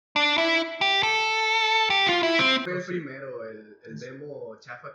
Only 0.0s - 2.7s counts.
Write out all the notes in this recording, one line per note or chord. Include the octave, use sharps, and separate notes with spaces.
D4
E4
G4
A4
G4
F4
E4
C4